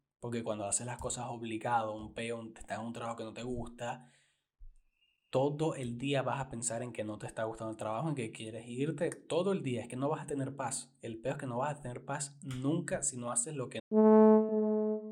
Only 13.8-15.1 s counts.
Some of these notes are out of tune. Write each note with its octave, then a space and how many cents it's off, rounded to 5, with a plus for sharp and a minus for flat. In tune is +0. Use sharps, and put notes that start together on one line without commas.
A3 -25
A3 -45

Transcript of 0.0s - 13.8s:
Porque cuando haces las cosas obligado, un peón, te estás en un trabajo que no te gusta, todo el día vas a pensar en que no te está gustando el trabajo, en que quieres irte, todo el día, es que no vas a tener paz. El peor es que no vas a tener paz nunca si no haces lo que